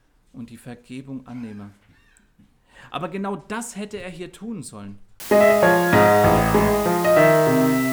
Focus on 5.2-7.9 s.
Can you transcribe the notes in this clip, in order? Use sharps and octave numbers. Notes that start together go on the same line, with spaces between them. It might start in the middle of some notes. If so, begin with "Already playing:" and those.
G#3 D#5
E5
D#5
F3 C#5
G#2 D#5
A1
G#3
F3
D#5
D#3 E5
C3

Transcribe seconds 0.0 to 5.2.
und die Vergebung annehme. Aber genau das hätte er hier tun sollen,